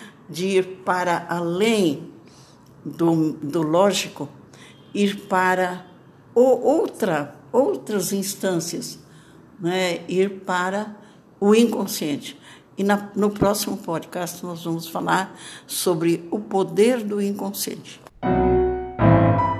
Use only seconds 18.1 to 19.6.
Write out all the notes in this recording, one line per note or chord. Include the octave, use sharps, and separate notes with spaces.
C2 B2 F#3 F#5
A1 G2 E3 A3 C4
B5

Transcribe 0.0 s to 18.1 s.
de ir para além do, do lógico, ir para outra, outras instâncias, né? ir para o inconsciente. E na, no próximo podcast nós vamos falar sobre o poder do inconsciente.